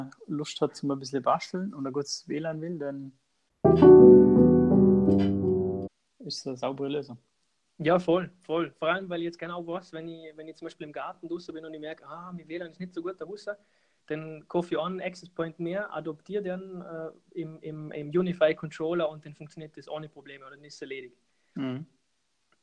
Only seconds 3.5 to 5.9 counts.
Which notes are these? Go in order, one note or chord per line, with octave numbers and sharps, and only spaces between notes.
E2 E4 G4
D4 F#4
B2 G3 B3
E2 B3
G3
B2
G2
F#3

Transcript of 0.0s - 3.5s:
Lust hat, zum ein bisschen basteln und ein gutes WLAN will, dann